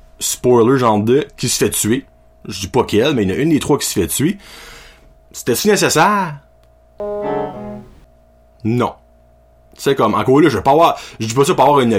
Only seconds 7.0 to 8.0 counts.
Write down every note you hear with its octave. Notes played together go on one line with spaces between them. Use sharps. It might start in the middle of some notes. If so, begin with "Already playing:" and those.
Already playing: G#3
C#3 F#3 A3 D4 A4
B2 G#3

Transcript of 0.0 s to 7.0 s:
spoiler genre 2, qui se fait tuer. Je dis pas qu'elle, mais il y en a une des trois qui se fait tuer. C'était-tu nécessaire?